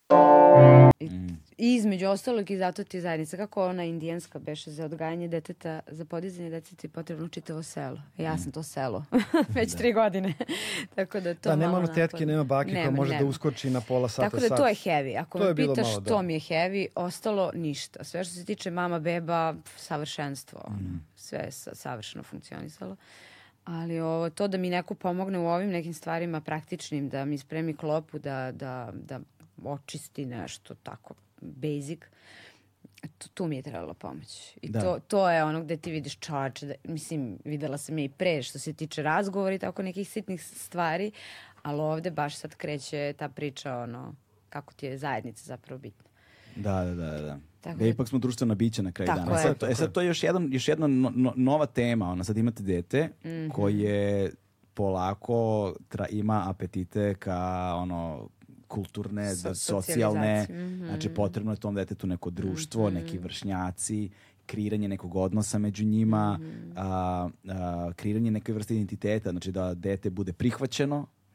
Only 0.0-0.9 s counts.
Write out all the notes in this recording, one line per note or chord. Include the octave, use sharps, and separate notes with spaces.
D3 F3
C3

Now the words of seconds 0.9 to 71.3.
I, mm. I između ostalog i zato ti zajednica, kako ona indijanska beše za odgajanje deteta, za podizanje dece ti je potrebno čitavo selo. E, ja mm. sam to selo, već da. tri godine. tako da to Da, nema ono tetke, nema bake nema, koja može da nema. da uskoči na pola sata. Tako da sat. to je heavy. Ako to me pitaš malo, da. to mi je heavy, ostalo ništa. Sve što se tiče mama, beba, savršenstvo. Mm. Sve je savršeno funkcionisalo. Ali ovo, to da mi neko pomogne u ovim nekim stvarima praktičnim, da mi spremi klopu, da, da, da očisti nešto tako basic, tu, tu mi je trebalo pomoć. I da. to, to je ono gde ti vidiš čač, da, mislim, videla sam je i pre što se tiče razgovora i tako nekih sitnih stvari, ali ovde baš sad kreće ta priča ono, kako ti je zajednica zapravo bitna. Da, da, da, da. Tako da ipak smo društvena bića na kraju dana. E sad, to, e sad to je još, jedan, još jedna no, no, nova tema. Ona sad imate dete mm -hmm. koje polako tra, ima apetite ka ono kulturne, so, da, socijalne, mm -hmm. znači potrebno je tom detetu neko društvo, mm -hmm. neki vršnjaci, kreiranje nekog odnosa među njima, mm -hmm. a, a, kreiranje neke vrste identiteta, znači da dete bude prihvaćeno,